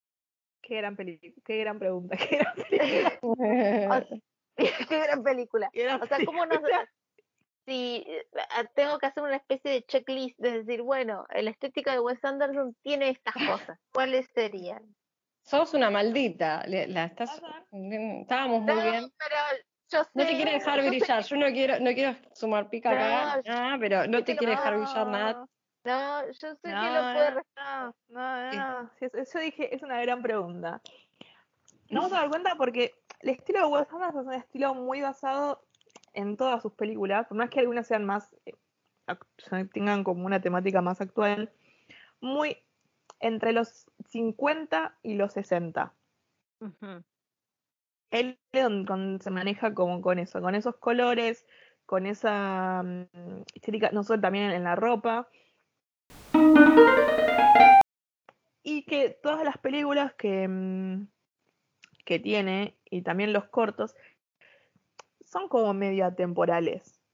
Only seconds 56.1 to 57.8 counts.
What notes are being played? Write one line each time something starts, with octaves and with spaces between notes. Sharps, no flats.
D#4
D4
D#4
A#4
C5
D5
D#5
D#5
F5
G#5
F5
G5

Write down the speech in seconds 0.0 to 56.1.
Qué gran película, qué gran pregunta, qué gran película. Qué gran película. qué gran O sea, ¿cómo nos película. Si eh, tengo que hacer una especie de checklist de decir, bueno, la estética de Wes Anderson tiene estas cosas, ¿cuáles serían? Sos una maldita. le- La estás, Ajá. estábamos muy No, bien. pero yo sé, No te quiere dejar yo sé brillar. Yo no quiero, no quiero sumar pica acá, No, ah, pero no te que quiere no. dejar brillar nada. No, yo sé que No, lo puede re- no, no, no. Sí, Yo dije, es una gran pregunta. Nos vamos a dar cuenta porque el estilo de Wes Anderson es un estilo muy basado en todas sus películas, por más que algunas sean más, eh, tengan como una temática más actual, muy entre los 50 y los 60. Ujú. Él con- se maneja como con eso, con esos colores, con esa mm, estética, no solo también en la ropa,